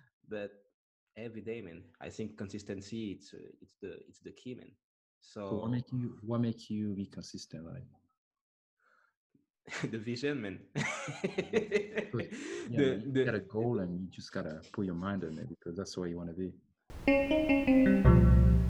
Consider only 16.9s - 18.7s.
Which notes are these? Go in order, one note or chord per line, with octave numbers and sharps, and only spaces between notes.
C#4
D#4
C#4
C4
G3
C2 A#2 F3 G3